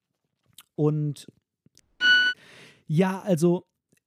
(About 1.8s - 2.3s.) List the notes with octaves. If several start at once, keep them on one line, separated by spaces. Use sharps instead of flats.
F#6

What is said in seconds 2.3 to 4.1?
ja, also